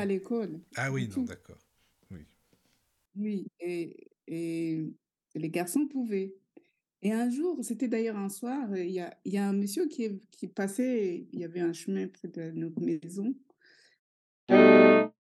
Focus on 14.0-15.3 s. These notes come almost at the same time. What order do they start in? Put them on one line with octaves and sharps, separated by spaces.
B2 G3 D#4 A3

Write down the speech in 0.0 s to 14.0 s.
à l'école. Ah oui, non, d'accord. Oui. Oui, et, et, les garçons pouvaient. Et un jour, c'était d'ailleurs un soir, il y a, il y a un monsieur qui, qui passait, il y avait un chemin près de notre maison.